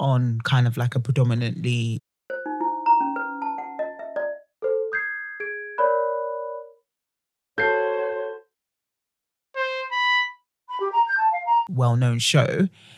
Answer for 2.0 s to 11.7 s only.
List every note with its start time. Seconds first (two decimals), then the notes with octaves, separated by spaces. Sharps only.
2.30 C5
2.46 D#4
2.61 E4
2.86 A#5
3.00 C#4
3.16 B4
3.42 A5
3.58 F#5
3.79 D#5
3.99 E5
4.16 D5
4.62 A4 C5
4.92 D#6 G6 G#6 C7
5.40 G#4 G#6 D7
5.78 A#4 C#5 D5 B5 F#6
7.58 F#4 A4 C5 C#5 G6 C7
9.56 C5
9.92 B5
10.68 B5
10.80 G4
10.92 A#5
11.07 G6
11.18 A5
11.31 F5
11.46 A#5